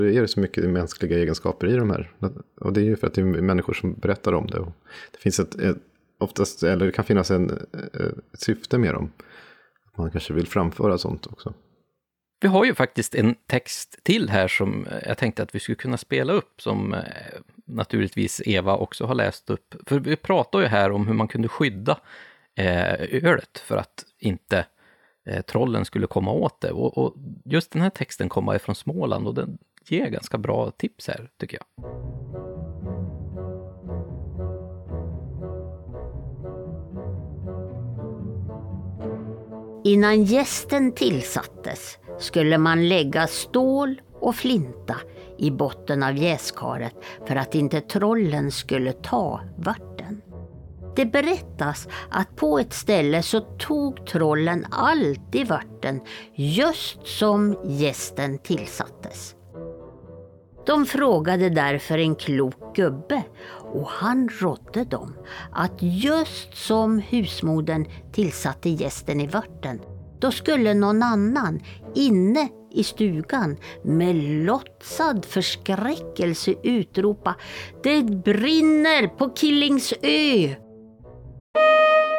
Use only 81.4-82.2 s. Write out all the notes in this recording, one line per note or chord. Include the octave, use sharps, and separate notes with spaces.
D#5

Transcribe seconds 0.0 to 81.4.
det är så mycket mänskliga egenskaper i de här. Och det är ju för att det är människor som berättar om det. Och det finns ett, ett oftast, eller det kan finnas en, ett syfte med dem. Man kanske vill framföra sånt också. Vi har ju faktiskt en text till här som jag tänkte att vi skulle kunna spela upp, som eh, naturligtvis Eva också har läst upp. För vi pratar ju här om hur man kunde skydda eh, ölet för att inte eh, trollen skulle komma åt det. Och, och, just den här texten kommer ifrån Småland och den ger ganska bra tips här, tycker jag. Innan gästen tillsattes skulle man lägga stål och flinta i botten av jäskaret för att inte trollen skulle ta vörten. Det berättas att på ett ställe så tog trollen alltid vörten just som gästen tillsattes. De frågade därför en klok gubbe och han rådde dem att just som husmodern tillsatte gästen i vörten, då skulle någon annan inne i stugan med låtsad förskräckelse utropa Det brinner på Killingsö!